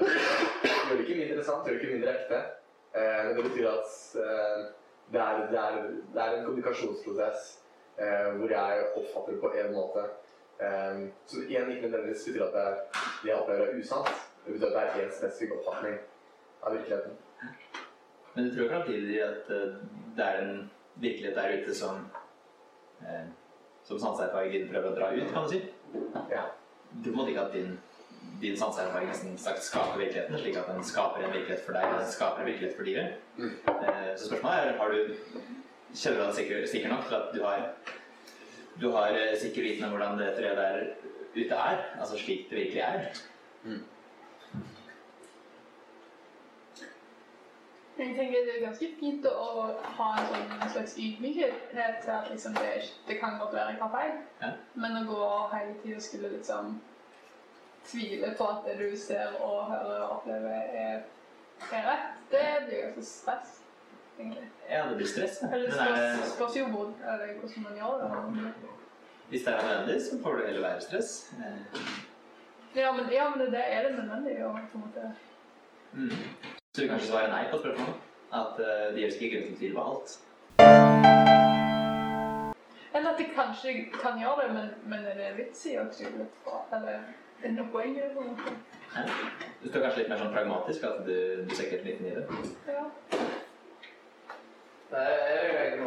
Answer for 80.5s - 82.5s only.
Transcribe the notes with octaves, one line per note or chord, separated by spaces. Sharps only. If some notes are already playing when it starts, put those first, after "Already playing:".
D3 A3 D5 F5
E5 G5
E5 G5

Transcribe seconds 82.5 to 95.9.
Eller at de kanskje kan gjøre det, men, men er det vits i å tvile på Eller er det noe poeng i det? på en? Ja. Du står kanskje litt mer sånn pragmatisk, at du, du ser ikke helt nytten i det? Ja. Nei, Jeg vil egentlig